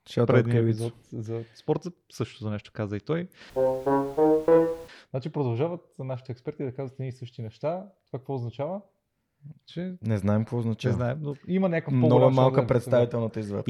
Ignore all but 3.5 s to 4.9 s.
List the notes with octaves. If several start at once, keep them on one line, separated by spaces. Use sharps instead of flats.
C3
C#3
D#3
E3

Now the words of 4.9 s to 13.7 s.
Значи продължават нашите експерти да казват едни и същи неща. Това какво означава? Че Не знаем какво не означава. знаем, но има някакъв Много малка да- представителната извадка.